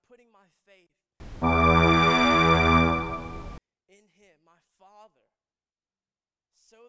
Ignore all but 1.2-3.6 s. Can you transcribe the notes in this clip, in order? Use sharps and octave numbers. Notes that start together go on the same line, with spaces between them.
E2 D6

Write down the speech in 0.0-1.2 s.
putting my faith